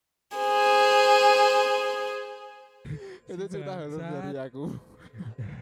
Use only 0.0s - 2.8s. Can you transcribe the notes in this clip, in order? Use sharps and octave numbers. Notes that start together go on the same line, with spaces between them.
G#4 C5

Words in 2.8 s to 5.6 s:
Itu cerita horor dari aku.